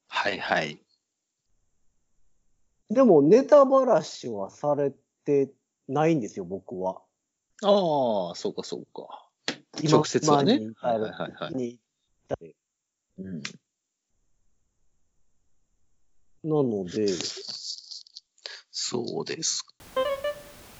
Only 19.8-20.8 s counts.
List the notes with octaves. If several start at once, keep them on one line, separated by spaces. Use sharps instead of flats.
C5
D5
C#5
D5